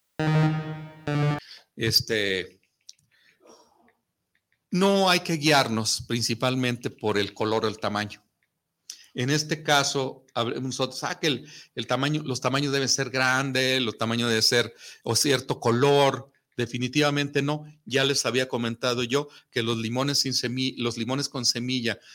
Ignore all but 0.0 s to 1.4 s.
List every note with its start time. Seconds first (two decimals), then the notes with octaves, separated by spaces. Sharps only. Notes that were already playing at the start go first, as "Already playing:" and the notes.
0.20 D#3
1.07 D3